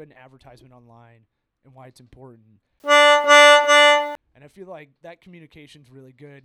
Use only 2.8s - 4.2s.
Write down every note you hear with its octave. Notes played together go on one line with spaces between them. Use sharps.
D4
D4
D4